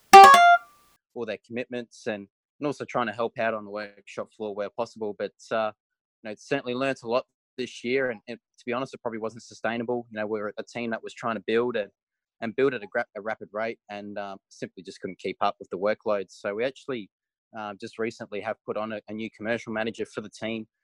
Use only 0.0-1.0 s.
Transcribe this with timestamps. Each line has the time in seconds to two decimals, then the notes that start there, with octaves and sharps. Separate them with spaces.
0.13 G4
0.24 C#5
0.34 F5